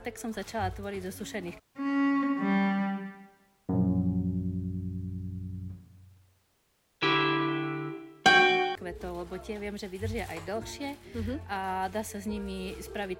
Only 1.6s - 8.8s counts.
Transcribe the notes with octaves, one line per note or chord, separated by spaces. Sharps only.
C#4
G3
A#1 F#2
D3 E4 G4
F#4 G5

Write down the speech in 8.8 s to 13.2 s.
kvetov, lebo tie viem, že vydržia aj dlhšie uh-huh. a dá sa s nimi spraviť